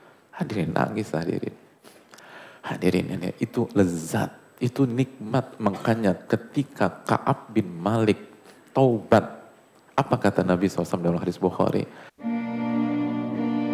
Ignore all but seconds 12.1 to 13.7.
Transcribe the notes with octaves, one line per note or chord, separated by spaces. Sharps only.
B2 F#3 A#3 D4
A#3 D4